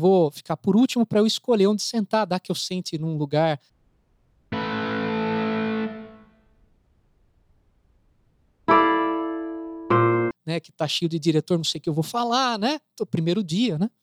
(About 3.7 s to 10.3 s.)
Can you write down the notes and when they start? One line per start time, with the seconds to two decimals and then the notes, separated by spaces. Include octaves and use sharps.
4.53 A3 B4
8.68 E4 A4 D5 F5
9.90 A#2 C5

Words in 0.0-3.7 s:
vou ficar por último para eu escolher onde sentar, dá que eu sente num lugar,